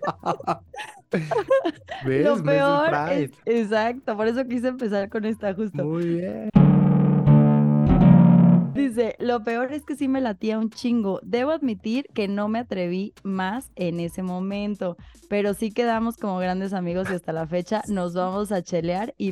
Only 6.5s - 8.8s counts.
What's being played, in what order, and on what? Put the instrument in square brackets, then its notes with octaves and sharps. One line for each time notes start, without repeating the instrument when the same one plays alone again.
[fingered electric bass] D3 F#3 G#3
D3 A3
F1 C#2 F#3 C4
C#3 F3 G3 A#3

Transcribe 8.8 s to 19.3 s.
Dice, lo peor es que sí me latía un chingo. Debo admitir que no me atreví más en ese momento, pero sí quedamos como grandes amigos y hasta la fecha nos vamos a chelear y